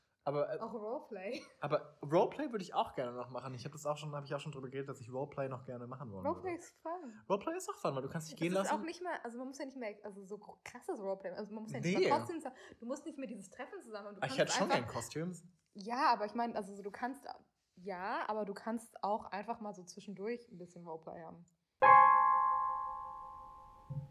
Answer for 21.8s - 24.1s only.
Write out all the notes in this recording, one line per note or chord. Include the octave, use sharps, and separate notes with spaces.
C5 G#5 A5 C6 C#6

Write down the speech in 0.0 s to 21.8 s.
Aber, äh, Auch Roleplay. aber Roleplay würde ich auch gerne noch machen. Ich habe das auch schon, habe ich auch schon drüber geredet, dass ich Roleplay noch gerne machen wollen Roleplay würde. ist fun. Roleplay ist auch fun, weil du kannst dich gehen ist lassen. auch nicht mehr, also man muss ja nicht mehr, also so krasses Roleplay, also man muss ja Nee. nicht mehr trotzdem, du musst nicht mehr dieses Treffen zusammen. Du ich hätte schon gern Kostüms. Ja, aber ich meine, also so, du kannst, ja, aber du kannst auch einfach mal so zwischendurch ein bisschen Roleplay haben.